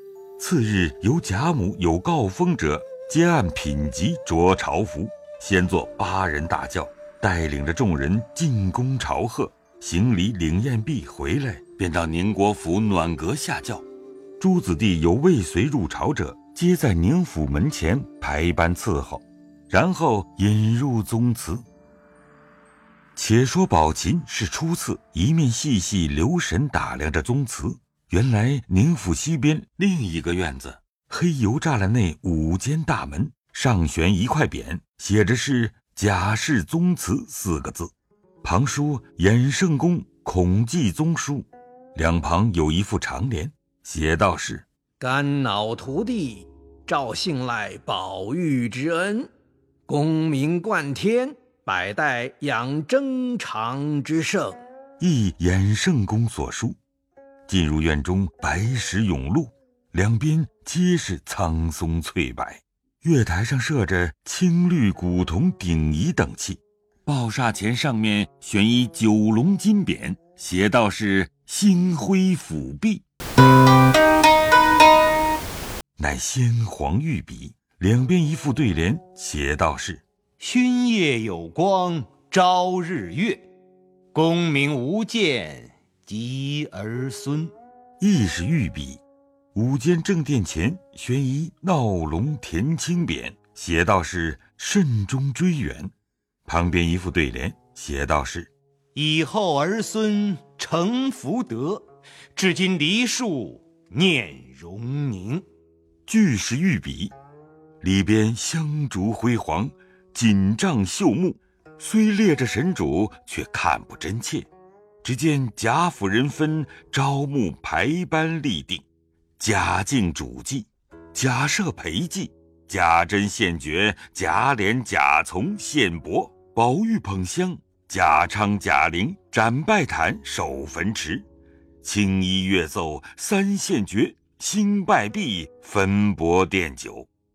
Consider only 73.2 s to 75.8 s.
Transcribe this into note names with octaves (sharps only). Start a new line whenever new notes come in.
C3 B4
G4
D#4
D#4
B4
D#4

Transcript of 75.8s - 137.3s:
乃先皇御笔。两边一副对联，写道是“勋夜有光朝日月，功名无间及儿孙”，亦是御笔。五间正殿前悬一闹龙填青匾，写道是“慎终追远”。旁边一副对联，写道是“以后儿孙成福德，至今梨树念荣宁”。俱是御笔，里边香烛辉煌，锦帐绣幕，虽列着神主，却看不真切。只见贾府人分朝暮排班立定。贾敬主祭，贾赦陪祭，贾珍献爵，贾琏、贾从献帛，宝玉捧香，贾昌、贾玲展拜坛，守坟池，青衣乐奏，三献爵，兴拜毕，分帛奠酒，